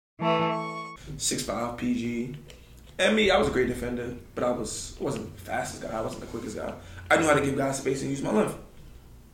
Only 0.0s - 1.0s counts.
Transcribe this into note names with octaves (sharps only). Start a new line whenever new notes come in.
E3 A3 B4
C#6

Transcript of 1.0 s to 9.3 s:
6'5 PG. And me, I was a great defender, but I was wasn't the fastest guy. I wasn't the quickest guy. I knew how to give guys space and use my length.